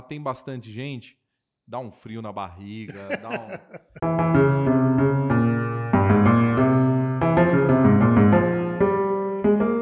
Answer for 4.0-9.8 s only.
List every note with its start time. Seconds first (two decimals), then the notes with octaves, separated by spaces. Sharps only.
4.02 E3
4.19 E3
4.34 C#3
4.66 C3
4.98 C#3
5.30 A#2
5.93 G2
6.10 G#2
6.25 A#2
6.57 C3
7.21 E3
7.37 F3
7.53 C#3
7.69 C3
7.84 G#2
8.01 A#2
8.17 G#2
8.32 F3
8.80 G3
9.44 G#3
9.60 A#3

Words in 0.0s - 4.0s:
Tem bastante gente, dá um frio na barriga, dá um.